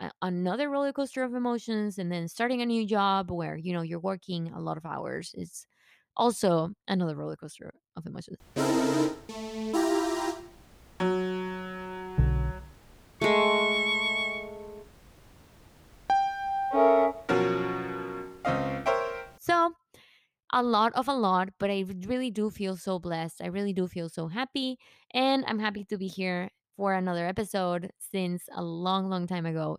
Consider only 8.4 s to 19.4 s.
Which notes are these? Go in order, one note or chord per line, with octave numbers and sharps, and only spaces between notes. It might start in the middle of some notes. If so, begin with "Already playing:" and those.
C#3 C4 D#4 E4 A4 A#4
A3
E4 F4 G4 A#5
F#3
B1 B2 D3
G#3 A3 C#6
G5
C#4 A4 A#4 E5 D#6
B2 F3 F#3 C#4 F#4 A#4
C#2 C#3 C4 D#5 F5
A#4 C5 C#5 E5 G5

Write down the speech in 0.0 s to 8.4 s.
another roller coaster of emotions. And then starting a new job where, you know, you're working a lot of hours is also another roller coaster of emotions.